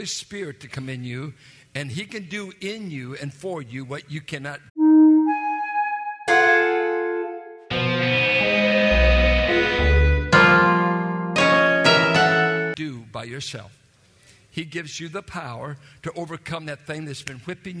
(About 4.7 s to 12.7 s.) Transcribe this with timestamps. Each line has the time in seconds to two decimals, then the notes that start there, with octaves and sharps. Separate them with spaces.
4.76 D#4
5.27 G#5
6.28 F4 G#4 A4 F#5
7.71 B2 F3 C5
8.03 G#2 B3
8.41 G#3 D#5
8.91 B1
9.48 F4 G#4 B4
9.78 D2
10.32 F3 G3 A#3 F4
11.36 C#4 C#5 D#5
11.84 E3 A#4 E5
12.14 A4 F#5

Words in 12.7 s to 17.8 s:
do by yourself. He gives you the power to overcome that thing that's been whipping